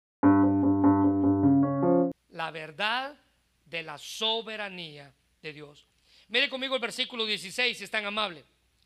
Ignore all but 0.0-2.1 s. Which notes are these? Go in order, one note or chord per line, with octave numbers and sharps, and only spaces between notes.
G2
G2
G2
G2
G2
G2
C#3
C#4
F3